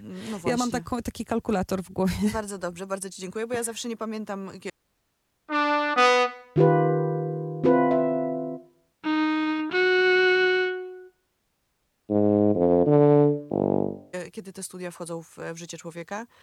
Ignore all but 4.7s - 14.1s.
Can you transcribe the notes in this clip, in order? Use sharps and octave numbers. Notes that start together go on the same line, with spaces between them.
D4
B3
D#3 F4 G4 B4
C4 E4 F4 B4
E5
D#4
F#4
G#2
F2
D3
G1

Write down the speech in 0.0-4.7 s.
Mm, no ja mam taką, taki kalkulator w głowie. Bardzo dobrze, bardzo ci dziękuję, bo ja zawsze nie pamiętam,